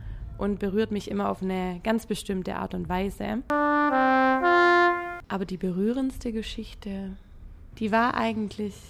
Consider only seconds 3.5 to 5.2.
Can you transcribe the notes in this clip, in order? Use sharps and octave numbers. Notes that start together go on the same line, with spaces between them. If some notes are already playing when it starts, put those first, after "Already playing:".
Already playing: D4
C4
F4